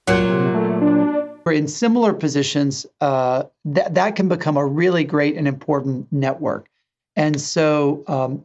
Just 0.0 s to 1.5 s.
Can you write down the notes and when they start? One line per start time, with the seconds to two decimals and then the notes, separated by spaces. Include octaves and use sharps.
0.07 C#2 A#2 F#3
0.26 C3
0.54 A3
0.81 D4